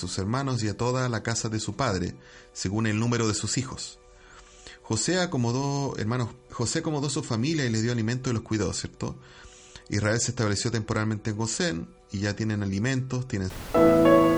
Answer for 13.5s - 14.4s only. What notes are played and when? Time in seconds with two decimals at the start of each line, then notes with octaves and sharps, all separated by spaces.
13.74 A2 E3 B3 E5
14.05 C#5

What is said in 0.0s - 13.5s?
sus hermanos y a toda la casa de su padre, según el número de sus hijos. José acomodó, hermanos, José acomodó su familia y le dio alimento y los cuidó, ¿cierto? Israel se estableció temporalmente en Gosén y ya tienen alimentos, tienen